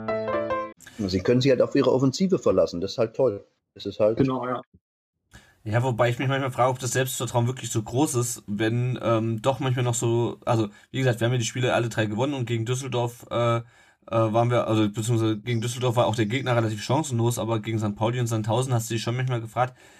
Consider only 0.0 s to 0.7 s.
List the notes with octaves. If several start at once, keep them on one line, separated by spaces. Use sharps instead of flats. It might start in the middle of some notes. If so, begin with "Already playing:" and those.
Already playing: A2
A3 E5
C5
E4 D5
C5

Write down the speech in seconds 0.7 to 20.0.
Sie können sich halt auf ihre Offensive verlassen, das ist halt toll. Das ist halt genau, ja. Ja, wobei ich mich manchmal frage, ob das Selbstvertrauen wirklich so groß ist, wenn ähm, doch manchmal noch so, also wie gesagt, wir haben ja die Spiele alle drei gewonnen und gegen Düsseldorf äh, äh, waren wir, also beziehungsweise gegen Düsseldorf war auch der Gegner relativ chancenlos, aber gegen St. Pauli und Sandhausen hast du dich schon manchmal gefragt,